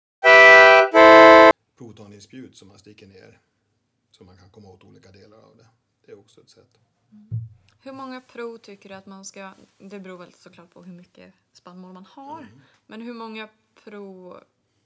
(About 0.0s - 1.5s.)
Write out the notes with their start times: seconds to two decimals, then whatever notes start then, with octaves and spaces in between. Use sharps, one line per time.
0.24 G4 B4 E5 G5
0.94 E4 A4 C5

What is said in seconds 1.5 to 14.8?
protoninspjut som man sticker ner så man kan komma åt olika delar av det. Det är också ett sätt. Hur många prov tycker du att man ska... Det beror väl såklart på hur mycket spannmål man har. Mm. Men hur många prov